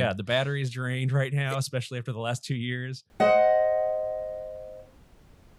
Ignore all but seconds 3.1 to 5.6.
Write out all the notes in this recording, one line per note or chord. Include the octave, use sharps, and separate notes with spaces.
C5 D#5 F#5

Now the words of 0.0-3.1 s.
yeah. the battery is drained right now, especially after the last two years.